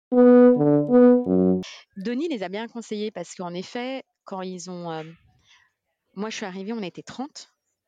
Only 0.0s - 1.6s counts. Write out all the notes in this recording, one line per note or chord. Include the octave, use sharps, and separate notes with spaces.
B3
D3
B3
F#2